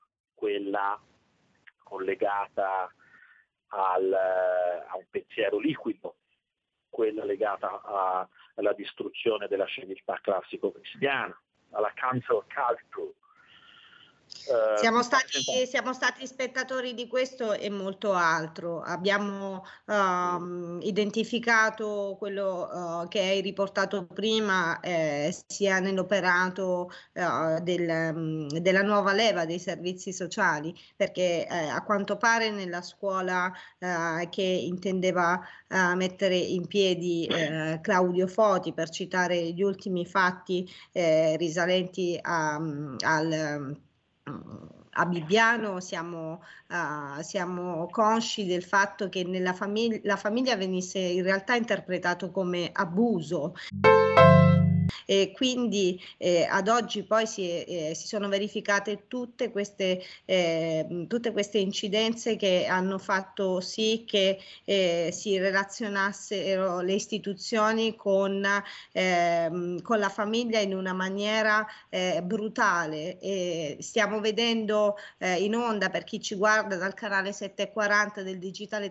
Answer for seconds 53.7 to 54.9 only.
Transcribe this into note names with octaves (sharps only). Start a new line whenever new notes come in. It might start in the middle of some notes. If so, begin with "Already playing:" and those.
Already playing: G2 D3 G3
A4 C5
G2 D3 F3 C5 E5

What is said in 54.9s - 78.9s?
E quindi eh, ad oggi poi si, eh, si, sono verificate tutte queste, eh, tutte queste incidenze che hanno fatto sì che eh, si relazionassero le istituzioni con, ehm, con, la famiglia in una maniera eh, brutale. E stiamo vedendo eh, in onda per chi ci guarda dal canale 740 del digitale